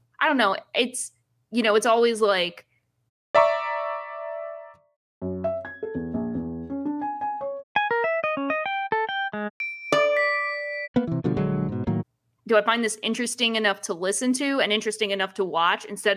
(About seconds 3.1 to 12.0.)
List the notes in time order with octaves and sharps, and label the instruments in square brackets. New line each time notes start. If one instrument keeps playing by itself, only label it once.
[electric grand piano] D5 E5 A#5 C#6 D6
[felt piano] F#2
E5
G#6
A4
E2
A#1
E2
C#4
D4
G#5
G#5
C#5
[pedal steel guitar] G#5
A#4
E5
D#5
C#4
D#5
G5
A4
G5
G#3
[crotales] D7
[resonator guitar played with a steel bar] D5
[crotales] B6
[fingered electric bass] A#3 B3
C3 E3
B2 D3 F3 G3
A#1 D3 F#3 G#3
G#2 B2
A2 D#3 F#3 A#3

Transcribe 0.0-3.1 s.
I don't know. It's you know, it's always like,